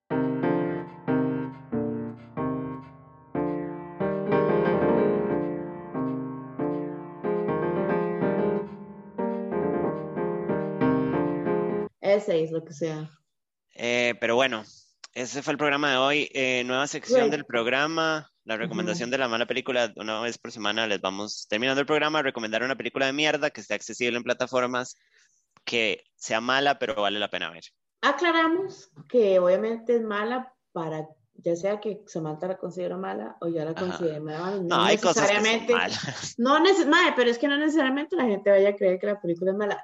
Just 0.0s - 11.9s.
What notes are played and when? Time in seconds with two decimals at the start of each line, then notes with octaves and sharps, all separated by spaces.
0.10 C3 D#3
0.43 D3 F3
1.08 C3 D#3
1.72 A#2 D3
2.37 C3 D#3
3.35 D3 F3
4.00 D#3 G3
4.26 G#3
4.32 D#3 G3
4.48 F3 G#3
4.64 F3 G#3
4.73 D#3 G3
4.81 D3 F3
4.88 G3 A#3
4.97 F3 G#3
5.29 D3 F3
5.94 C3 D#3
6.59 D3 F3
7.24 F3 G#3
7.48 D#3
7.62 F3
7.76 G3
7.89 F3 G#3
8.21 D#3 G3
8.38 F3 G#3
9.18 G3 A#3
9.51 F3 G#3
9.62 D3 F3
9.73 F3 G#3
9.83 D#3 G3
10.16 F3 G#3
10.49 D#3 G3
10.81 C3 D#3
11.13 D3 F3
11.45 F3 G#3
11.69 G#3